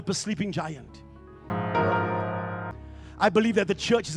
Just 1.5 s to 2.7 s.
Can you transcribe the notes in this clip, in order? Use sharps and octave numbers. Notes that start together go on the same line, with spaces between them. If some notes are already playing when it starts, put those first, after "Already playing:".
Already playing: A#1 G#2 F3
A#1 G#2 F3 A#4
C#5
A#4